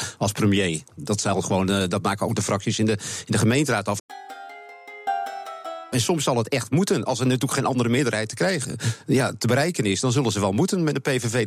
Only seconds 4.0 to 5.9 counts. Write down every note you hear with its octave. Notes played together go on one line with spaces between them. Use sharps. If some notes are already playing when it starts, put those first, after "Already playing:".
G4 F#5 G#5
D#5 F5 G5
G#4
C5
G#4
G4 F5 G5
G4 E5 F#5
D#5 E5 F#5
E4 E5 F#5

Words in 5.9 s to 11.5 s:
En soms zal het echt moeten, als er natuurlijk geen andere meerderheid te krijgen, ja, te bereiken is. Dan zullen ze wel moeten met de PVV.